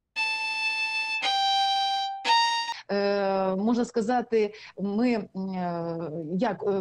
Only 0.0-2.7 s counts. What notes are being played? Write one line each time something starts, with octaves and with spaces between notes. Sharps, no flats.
A5
G5
A#5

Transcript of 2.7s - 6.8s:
е, можна сказати, ми е, як